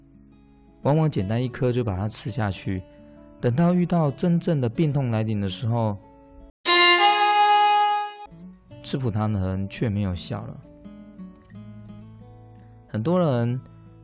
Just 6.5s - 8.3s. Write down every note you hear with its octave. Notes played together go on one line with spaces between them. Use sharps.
F4
G#4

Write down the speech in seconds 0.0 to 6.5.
往往简单一颗就把它吃下去。等到遇到真正的病痛来临的时候，